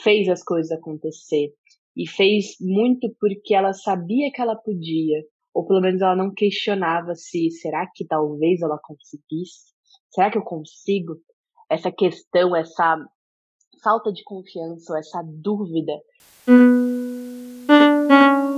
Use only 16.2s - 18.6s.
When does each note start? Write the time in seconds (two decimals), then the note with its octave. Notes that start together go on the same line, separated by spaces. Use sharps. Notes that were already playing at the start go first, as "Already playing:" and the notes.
16.48 B3
17.70 D4
18.10 C#4